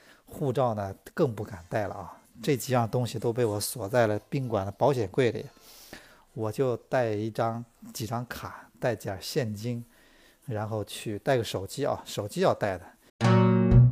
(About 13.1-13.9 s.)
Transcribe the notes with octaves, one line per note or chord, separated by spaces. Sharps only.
A#2 F#3
B2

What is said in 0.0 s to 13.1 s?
护照呢更不敢带了啊，这几样东西都被我锁在了宾馆的保险柜里。我就带一张几张卡，带点现金，然后去带个手机啊，手机要带的，